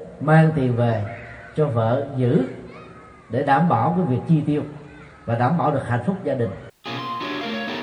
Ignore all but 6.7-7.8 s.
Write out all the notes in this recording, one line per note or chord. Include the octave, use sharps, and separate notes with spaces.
B2 A#3 C#4 F4 G#4
C6
B3 D4 E4 F#4 G4 C#5
A3 A#4 F5
C#5
B3 D#4 E4 G4 A4 G5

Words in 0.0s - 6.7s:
mang tiền về cho vợ giữ để đảm bảo cái việc chi tiêu và đảm bảo được hạnh phúc gia đình.